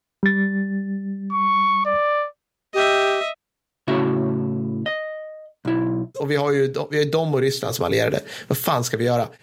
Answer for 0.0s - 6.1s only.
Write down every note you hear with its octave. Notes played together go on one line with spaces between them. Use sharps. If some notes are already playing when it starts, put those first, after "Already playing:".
G3 A6
C#6
D5
G4 D#5 E5
A2 C#3 C#4 E4 F#4 E5
D#5
B1 E4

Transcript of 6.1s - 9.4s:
Och vi har ju, vi har ju dem och Ryssland som allierade. Vad fan ska vi göra?